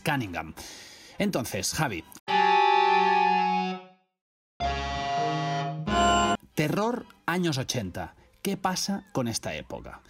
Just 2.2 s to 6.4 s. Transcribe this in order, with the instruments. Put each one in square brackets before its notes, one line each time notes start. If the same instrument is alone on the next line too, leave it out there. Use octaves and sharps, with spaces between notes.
[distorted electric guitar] F#3 [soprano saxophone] G4 [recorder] G#5 [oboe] A5
[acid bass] C#2 [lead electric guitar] C#5 F5
[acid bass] D#3
[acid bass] C2 [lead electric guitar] G#2 G#3 [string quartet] F4 F#6